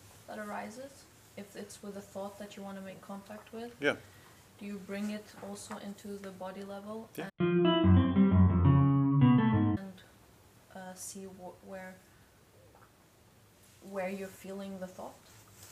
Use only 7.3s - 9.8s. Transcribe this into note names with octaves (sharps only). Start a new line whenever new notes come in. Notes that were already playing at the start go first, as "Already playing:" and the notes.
F3
E4
F#2
C4
G3
F#2
F2
C#3
B2
A3
G#2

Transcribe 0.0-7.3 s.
that arises, if it's with a thought that you want to make contact with, yeah. do you bring it also into the body level yeah.